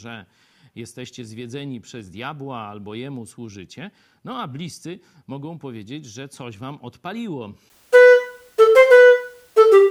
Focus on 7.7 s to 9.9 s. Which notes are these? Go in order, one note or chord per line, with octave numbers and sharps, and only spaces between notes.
B4
A4
C5
B4
A4
G4